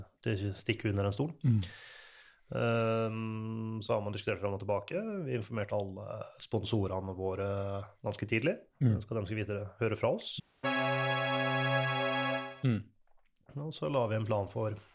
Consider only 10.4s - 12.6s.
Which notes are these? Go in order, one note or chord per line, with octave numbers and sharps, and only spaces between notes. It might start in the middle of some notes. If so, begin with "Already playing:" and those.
C3 C#5 E5 G#5 G#6